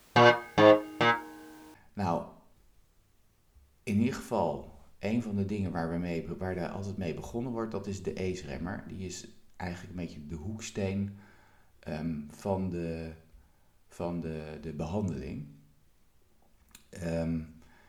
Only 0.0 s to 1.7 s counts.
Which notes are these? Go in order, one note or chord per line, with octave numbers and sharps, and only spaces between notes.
A#2
G#2
A#2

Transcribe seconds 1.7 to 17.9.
nou, in ieder geval, een van de dingen waar, we mee, waar daar altijd mee begonnen wordt, dat is de ACE-remmer. Die is eigenlijk een beetje de hoeksteen um, van, de, van de, de behandeling. Um,